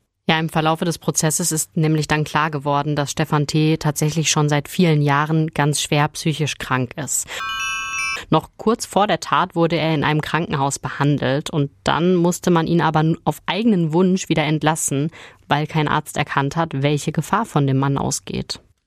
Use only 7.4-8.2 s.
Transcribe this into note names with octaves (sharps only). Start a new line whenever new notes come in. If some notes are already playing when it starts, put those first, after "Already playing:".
Already playing: C#6 E6 G6
F#7
E7
E7
D7